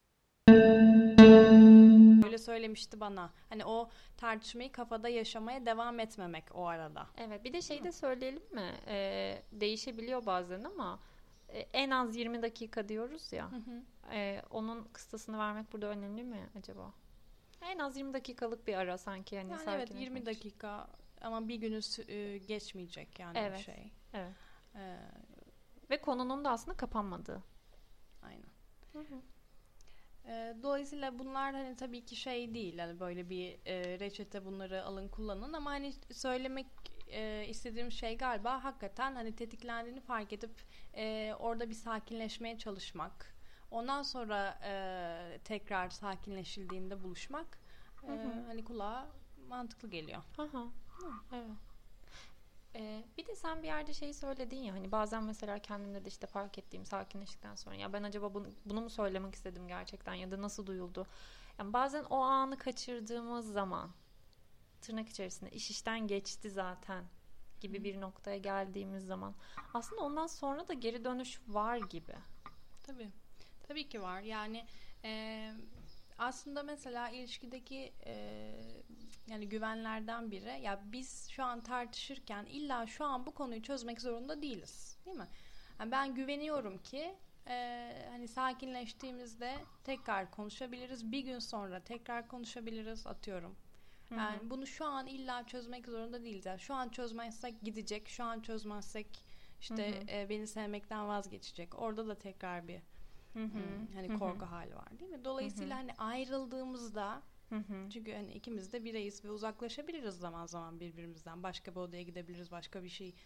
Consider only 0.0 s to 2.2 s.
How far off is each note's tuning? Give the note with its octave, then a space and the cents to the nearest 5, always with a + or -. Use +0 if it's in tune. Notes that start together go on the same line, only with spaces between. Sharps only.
A3 +20
A3 +5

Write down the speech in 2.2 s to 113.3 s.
öyle söylemişti bana hani o tartışmayı kafada yaşamaya devam etmemek o arada. Evet bir de şey de söyleyelim mi? Ee, değişebiliyor bazen ama e, en az 20 dakika diyoruz ya. Ee, onun kıstasını vermek burada önemli mi acaba? En az 20 dakikalık bir ara sanki yani, Yani evet sakinleşmek 20 için. dakika ama bir günü e, geçmeyecek yani Evet. şey. Evet. Ee, Ve konunun da aslında kapanmadığı. aynen. Ee, Dolayısıyla bunlar hani tabii ki şey değil hani böyle bir e, reçete bunları alın kullanın ama hani söylemek e, istediğim şey galiba hakikaten hani tetiklendiğini fark edip e, orada bir sakinleşmeye çalışmak Ondan sonra e, tekrar sakinleşildiğinde buluşmak e, hani kulağa mantıklı geliyor. Aha. Evet. Ee, bir de sen bir yerde şeyi söyledin ya hani bazen mesela kendimde de işte fark ettiğim sakinleştikten sonra ya ben acaba bunu, bunu mu söylemek istedim gerçekten ya da nasıl duyuldu? Yani bazen o anı kaçırdığımız zaman tırnak içerisinde iş işten geçti zaten gibi bir noktaya geldiğimiz zaman aslında ondan sonra da geri dönüş var gibi. Tabii. Tabii ki var. Yani e, aslında mesela ilişkideki e, yani güvenlerden biri ya biz şu an tartışırken illa şu an bu konuyu çözmek zorunda değiliz. Değil mi? Yani ben güveniyorum ki e, hani sakinleştiğimizde tekrar konuşabiliriz. Bir gün sonra tekrar konuşabiliriz atıyorum. Yani Hı-hı. bunu şu an illa çözmek zorunda değiliz. Yani şu an çözmezsek gidecek. Şu an çözmezsek işte e, beni sevmekten vazgeçecek. Orada da tekrar bir Hı hı. Hani korku hı hı. hali var değil mi? Dolayısıyla hı hı. hani ayrıldığımızda Hı hı. Çünkü hani ikimiz de bireyiz ve uzaklaşabiliriz zaman zaman birbirimizden. Başka bir odaya gidebiliriz, başka bir şey.